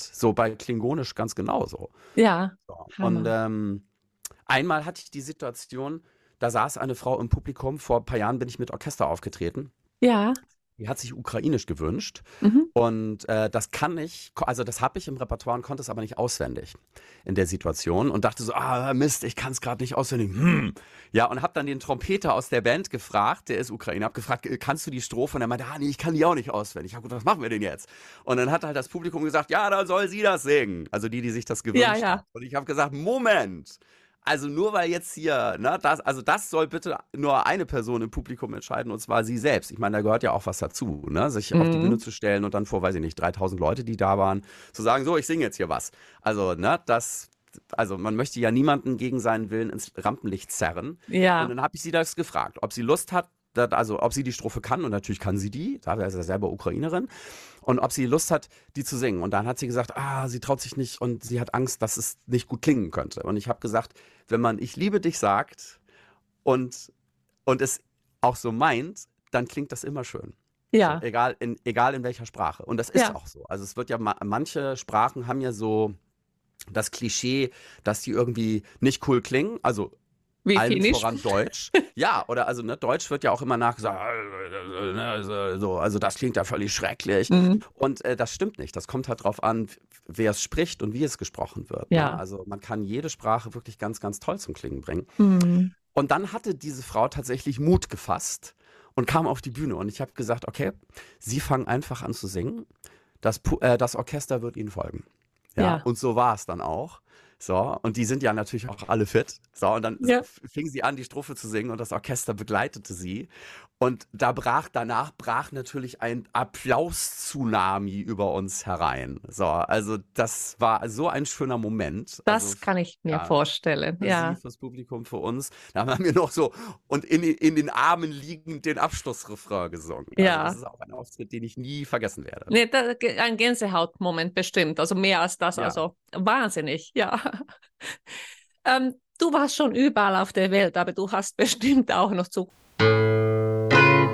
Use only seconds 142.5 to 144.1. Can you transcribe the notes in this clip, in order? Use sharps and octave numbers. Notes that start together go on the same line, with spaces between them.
A2
C#3 F4 B4